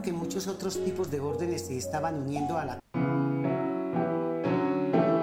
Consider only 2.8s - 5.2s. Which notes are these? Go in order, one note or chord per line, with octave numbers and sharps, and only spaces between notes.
C#3 E3 B3
F#3 C#4 E4
E3 B3 E4 G4
D3 F#3 C#4
E3 A3 E4 G4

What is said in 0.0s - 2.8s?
que muchos otros tipos de órdenes se estaban uniendo a la